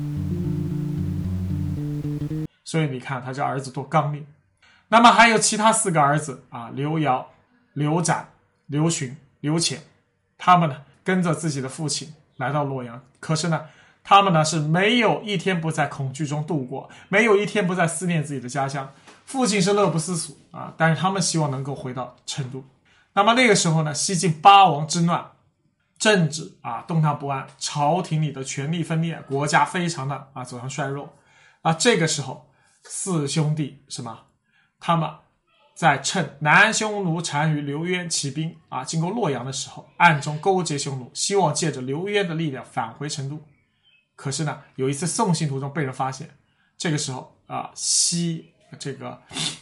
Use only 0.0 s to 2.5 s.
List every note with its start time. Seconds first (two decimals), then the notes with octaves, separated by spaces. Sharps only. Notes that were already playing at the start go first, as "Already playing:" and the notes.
Already playing: D3
0.16 F#2
0.31 F3
0.44 D3
0.71 D3
0.98 F#2
1.24 F#2
1.50 D3
1.77 D3
2.04 D3
2.21 D3
2.30 D#3